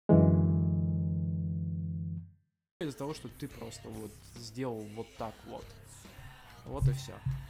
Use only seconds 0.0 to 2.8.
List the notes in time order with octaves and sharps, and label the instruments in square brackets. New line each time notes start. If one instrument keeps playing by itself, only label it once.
[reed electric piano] F#2 D3 E3 G#3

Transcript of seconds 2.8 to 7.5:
Из-за того, что ты просто вот сделал вот так вот. Вот и все.